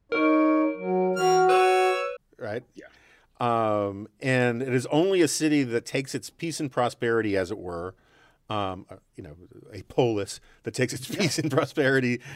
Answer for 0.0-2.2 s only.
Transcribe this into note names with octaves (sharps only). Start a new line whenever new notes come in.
D#4 A#4 C#5
F#3
E3 F#4 F6
B4 C#5 E6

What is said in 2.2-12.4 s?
right? Yeah. Um, and it is only a city that takes its peace and prosperity, as it were, um, uh, you know, a polis that takes its peace and prosperity